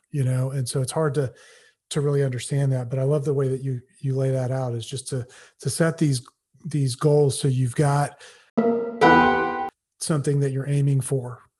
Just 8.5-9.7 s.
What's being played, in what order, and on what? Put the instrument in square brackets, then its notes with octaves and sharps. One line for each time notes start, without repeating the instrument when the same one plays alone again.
[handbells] A#3 A#4
[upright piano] E2 E3 B3 [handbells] E4 A4 [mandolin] G4 B4 F#5
[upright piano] G5 C6